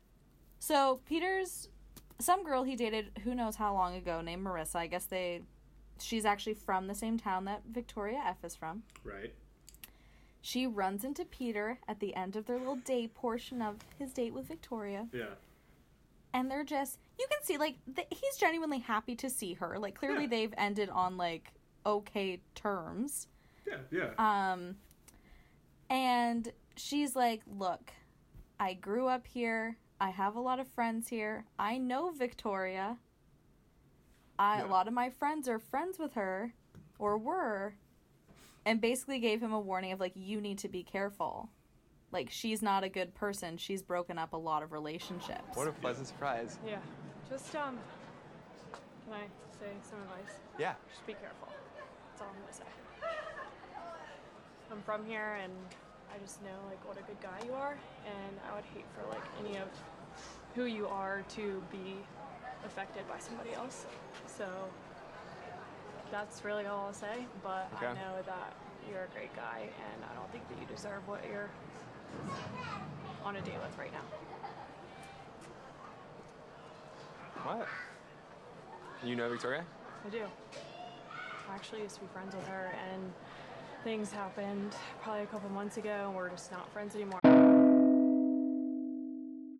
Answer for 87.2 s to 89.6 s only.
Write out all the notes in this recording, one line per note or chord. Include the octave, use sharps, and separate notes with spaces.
C4 D#4 B4 D#5 E5